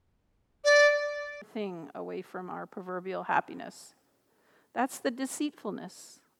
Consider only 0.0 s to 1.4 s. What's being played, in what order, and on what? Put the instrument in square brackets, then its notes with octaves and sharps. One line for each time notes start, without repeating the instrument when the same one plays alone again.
[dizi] D5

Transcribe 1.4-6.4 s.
thing away from our proverbial happiness. That's the deceitfulness